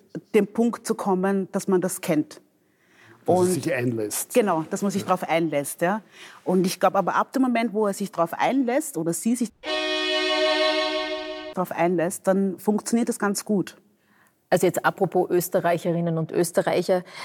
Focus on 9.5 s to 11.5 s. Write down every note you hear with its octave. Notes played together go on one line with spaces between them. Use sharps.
D#4 F#4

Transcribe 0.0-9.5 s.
dem Punkt zu kommen, dass man das kennt. Dass und, sich einlässt. Genau, dass man sich ja. darauf einlässt. Ja. Und ich glaube aber ab dem Moment, wo er sich darauf einlässt oder sie sich